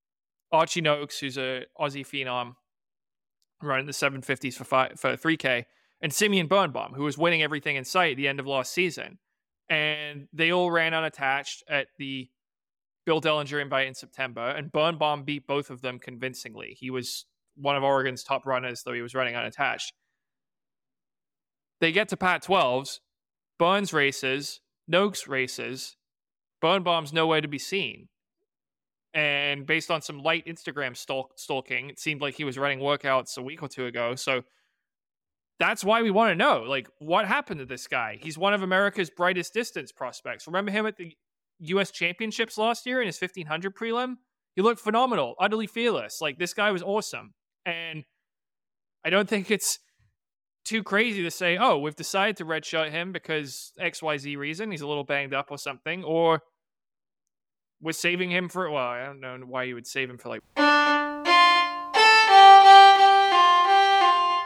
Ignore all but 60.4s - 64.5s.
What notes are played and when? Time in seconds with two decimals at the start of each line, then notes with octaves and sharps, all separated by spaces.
60.57 D4
61.26 F4
61.95 A4
62.29 G4
62.63 G4
62.98 G4
63.32 F4
63.67 G4
64.01 F4